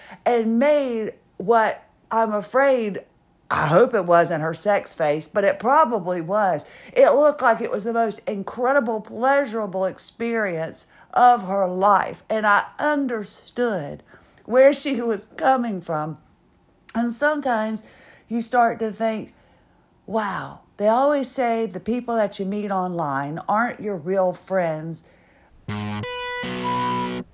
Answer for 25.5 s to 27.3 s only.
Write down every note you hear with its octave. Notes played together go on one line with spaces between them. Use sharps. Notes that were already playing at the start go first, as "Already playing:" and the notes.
G#2
B4
F#3 B3
B5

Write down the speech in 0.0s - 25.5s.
and made what I'm afraid I hope it wasn't her sex face, but it probably was. It looked like it was the most incredible, pleasurable experience of her life. And I understood where she was coming from. And sometimes you start to think, wow, they always say the people that you meet online aren't your real friends,